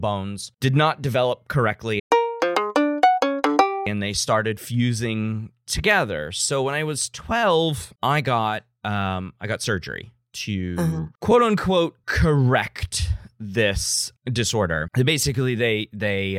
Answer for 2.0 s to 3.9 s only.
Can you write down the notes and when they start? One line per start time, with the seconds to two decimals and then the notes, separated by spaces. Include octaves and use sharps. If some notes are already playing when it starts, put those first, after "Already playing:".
2.12 A#4
2.42 F3
2.56 G#3
2.76 D4
3.03 F#5
3.22 C#4
3.44 D3
3.59 G4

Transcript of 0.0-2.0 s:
bones did not develop correctly,